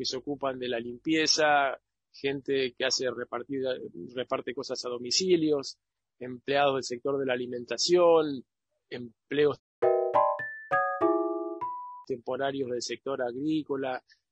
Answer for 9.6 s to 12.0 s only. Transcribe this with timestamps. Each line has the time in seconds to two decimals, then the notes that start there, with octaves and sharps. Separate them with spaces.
9.82 F#4 A#4 B4 D#5 E5 G5
10.14 D5 D#5 G5 A5 B5 C6
10.39 A6
10.71 C#5 F#5 D#6 G#6
11.01 E4 F4 G#4 E5 G#5 D6
11.61 B5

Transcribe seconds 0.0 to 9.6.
que se ocupan de la limpieza, gente que hace repartida, reparte cosas a domicilios, empleados del sector de la alimentación, empleos